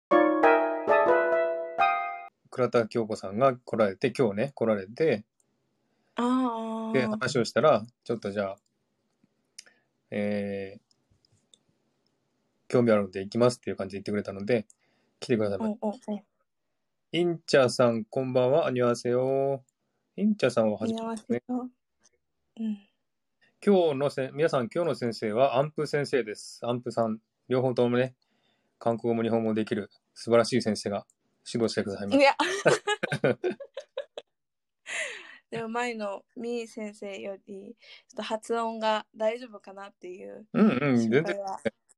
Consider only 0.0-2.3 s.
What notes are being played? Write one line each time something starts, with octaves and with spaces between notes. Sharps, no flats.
D#4 F4 C#5 D5 C#6
A#4 D#5 E5 G5 G#5
G#4 A4 D5 E5 A5 D#6
F4 B4 E5
E5
F5 G5 D#6